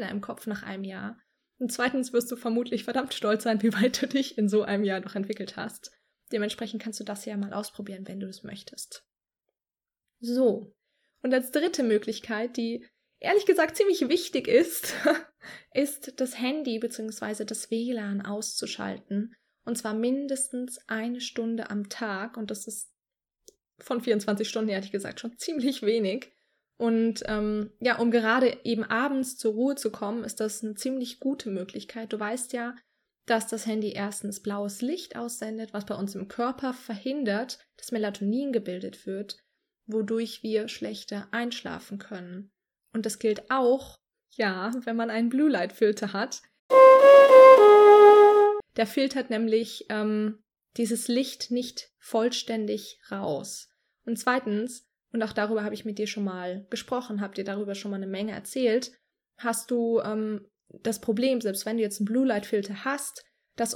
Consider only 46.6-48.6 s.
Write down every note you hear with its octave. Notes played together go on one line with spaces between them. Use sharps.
C5
C#5
C5
G#4